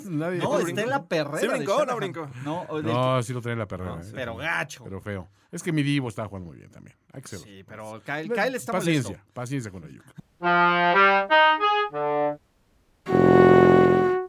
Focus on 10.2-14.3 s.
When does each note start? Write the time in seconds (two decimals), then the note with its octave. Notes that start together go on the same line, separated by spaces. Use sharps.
10.43 F3
10.94 G3
11.31 D#4
11.60 G#4
11.92 D3
13.11 F1 F#4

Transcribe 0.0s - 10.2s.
Nadie- No, ¿Cómo está brincó? en la perrera. ¿Sí de brincó o no Shanahan. brincó? No, o del- No, sí lo trae en la perrera. No, eh. pero gacho. Pero feo. Es que mi Divo estaba jugando muy bien también. Hay que serlo. Sí, pero Kyle, Kyle está Paciencia, molesto. paciencia con Ayuk.